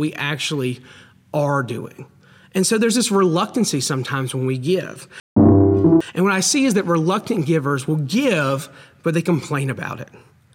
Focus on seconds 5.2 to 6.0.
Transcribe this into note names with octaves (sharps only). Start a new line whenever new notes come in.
G2 E3 G3
E3